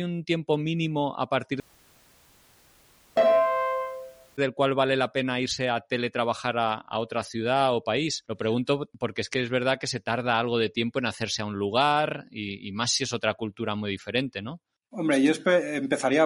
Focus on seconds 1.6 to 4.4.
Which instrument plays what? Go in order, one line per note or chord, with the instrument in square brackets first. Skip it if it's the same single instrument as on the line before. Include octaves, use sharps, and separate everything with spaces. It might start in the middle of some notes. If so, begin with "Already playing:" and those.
[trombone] C5 [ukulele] E5